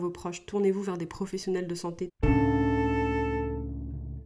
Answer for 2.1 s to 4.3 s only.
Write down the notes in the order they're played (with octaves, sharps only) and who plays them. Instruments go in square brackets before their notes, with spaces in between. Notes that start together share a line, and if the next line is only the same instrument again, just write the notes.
[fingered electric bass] C#2 A2 D4 [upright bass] C#3 [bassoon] A4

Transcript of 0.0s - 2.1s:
vos proches, tournez-vous vers des professionnels de santé,